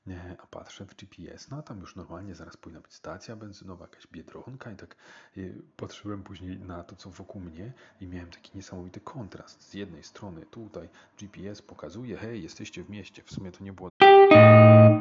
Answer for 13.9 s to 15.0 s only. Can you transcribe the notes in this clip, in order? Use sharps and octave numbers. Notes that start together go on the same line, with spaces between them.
G4
A2 D#4